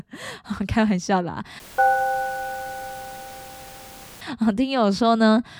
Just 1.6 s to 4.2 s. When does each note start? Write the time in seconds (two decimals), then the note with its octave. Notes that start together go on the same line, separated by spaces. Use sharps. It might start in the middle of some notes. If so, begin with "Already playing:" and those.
1.78 C5 G5 F#6